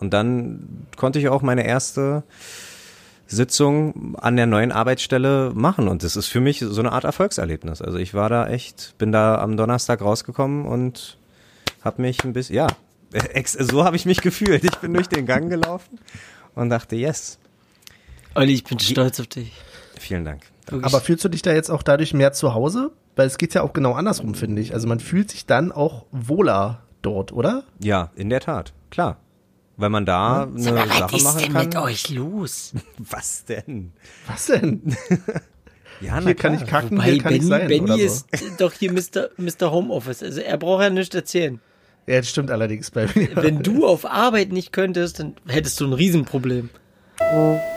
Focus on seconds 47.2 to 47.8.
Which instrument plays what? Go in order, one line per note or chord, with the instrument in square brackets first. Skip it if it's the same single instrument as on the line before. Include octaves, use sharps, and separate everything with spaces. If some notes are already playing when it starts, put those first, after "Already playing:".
Already playing: [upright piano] E5
[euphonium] D#3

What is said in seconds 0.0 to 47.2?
Und dann konnte ich auch meine erste Sitzung an der neuen Arbeitsstelle machen. Und das ist für mich so eine Art Erfolgserlebnis. Also ich war da echt, bin da am Donnerstag rausgekommen und habe mich ein bisschen, ja, so habe ich mich gefühlt. Ich bin durch den Gang gelaufen und dachte, yes. Olli, ich bin stolz auf dich. Vielen Dank. Aber fühlst du dich da jetzt auch dadurch mehr zu Hause? Weil es geht ja auch genau andersrum, finde ich. Also man fühlt sich dann auch wohler dort, oder? Ja, in der Tat, klar. Weil man da eine Sag mal, was Sache ist machen denn kann. mit euch los? Was denn? Was denn? Ja, Hier kann ich kacken, Weil hier kann Benny, ich sein. Benny oder so. ist doch hier Mr. Mr. Homeoffice. Also er braucht ja nichts erzählen. Ja, das stimmt allerdings bei mir. Wenn du auf Arbeit nicht könntest, dann hättest du ein Riesenproblem.